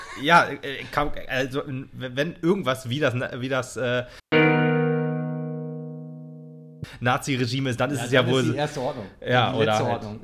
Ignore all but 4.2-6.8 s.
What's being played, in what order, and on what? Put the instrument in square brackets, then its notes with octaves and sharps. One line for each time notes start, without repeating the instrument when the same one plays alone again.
[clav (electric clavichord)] D#3 B3 A#4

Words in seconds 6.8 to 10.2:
Nazi-Regime ist, dann ist es ja wohl. ist die erste Ordnung. Ja, die oder. letzte halt- Ordnung.